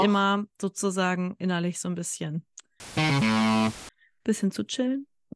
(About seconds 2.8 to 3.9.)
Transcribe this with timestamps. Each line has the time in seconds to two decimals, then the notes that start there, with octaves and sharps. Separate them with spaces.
2.98 D#3
3.09 C#3
3.21 A2